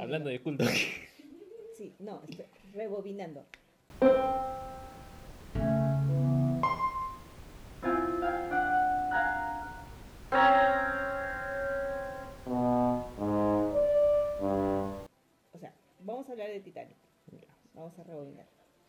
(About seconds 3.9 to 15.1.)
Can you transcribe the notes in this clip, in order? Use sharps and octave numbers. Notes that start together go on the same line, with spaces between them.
C4
C#3 A3 C#4
E3 B3
C6
C4 E4 F4 G#5 G6
F5 G5 G#5
D4 F#5
F5 G#5 A#5 F#6
C4 C#4 A#5
B2
G#2
D5
G2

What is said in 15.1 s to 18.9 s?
O sea, vamos a hablar de Titanic. Vamos a rebobinar.